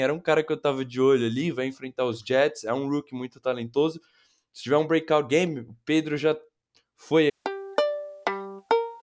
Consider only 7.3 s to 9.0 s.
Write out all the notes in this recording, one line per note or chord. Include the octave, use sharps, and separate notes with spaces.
G4
D5
G3
A#4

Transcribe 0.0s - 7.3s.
era um cara que eu tava de olho ali, vai enfrentar os Jets, é um rookie muito talentoso. Se tiver um breakout game, o Pedro já foi